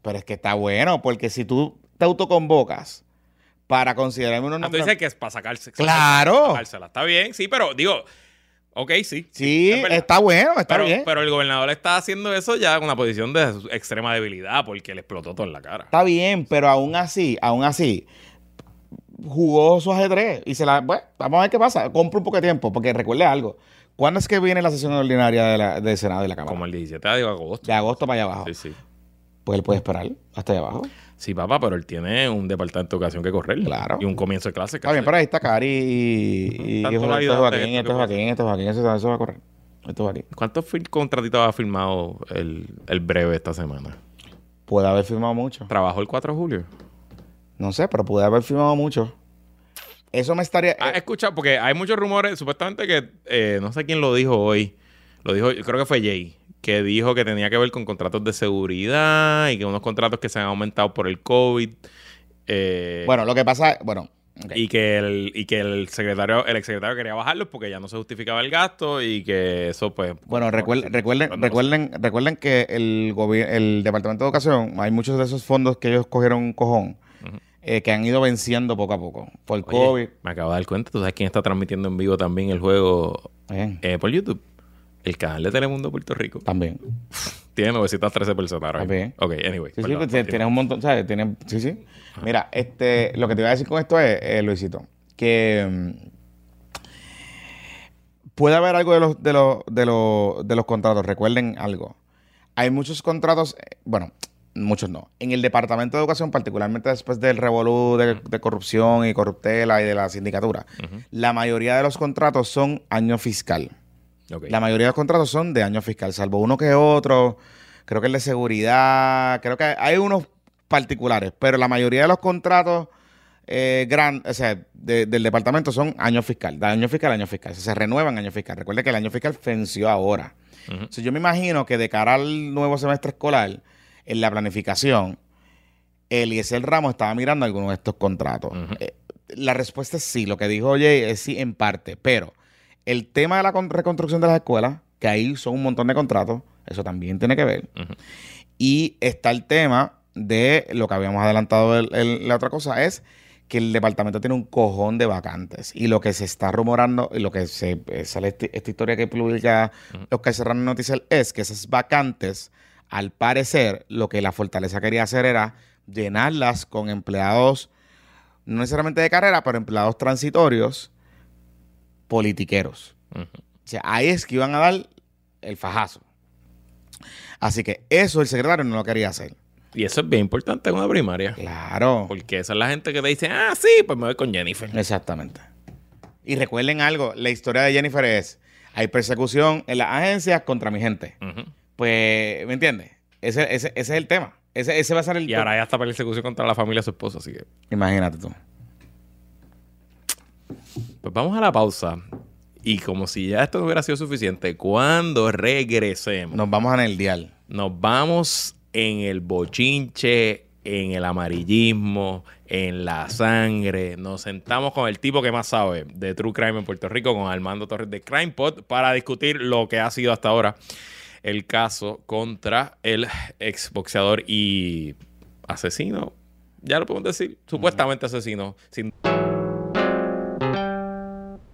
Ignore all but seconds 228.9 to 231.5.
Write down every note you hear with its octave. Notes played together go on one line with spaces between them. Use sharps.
G#2 E3 F#3 G#4 C#5 E5
F#3 G#3 C4 F4 D5
C3 G#4
G3 G5